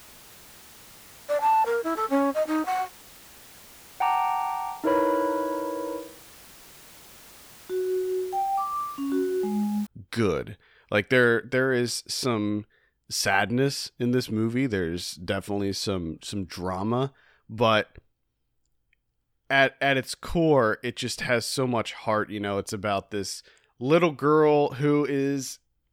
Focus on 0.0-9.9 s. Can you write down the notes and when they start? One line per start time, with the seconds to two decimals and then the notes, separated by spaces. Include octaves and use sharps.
1.29 D5
1.41 A5
1.65 A#4
1.84 E4
1.96 A4
2.10 C#4
2.34 D#5
2.47 D#4
2.65 F#5
4.00 F#5 G5 A5 A#5 D6
4.84 D#4 E4 A#4 B4 C#5 B5
7.70 F#4
8.33 G5
8.57 D6
8.98 C#4
9.12 F#4
9.43 G#3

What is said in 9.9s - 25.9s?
good. Like there there is some sadness in this movie. There's definitely some some drama, but at at its core, it just has so much heart. You know, it's about this little girl who is